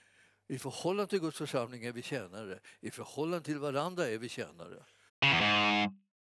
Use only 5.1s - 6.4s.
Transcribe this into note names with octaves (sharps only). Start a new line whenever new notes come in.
C#3
E2
G#2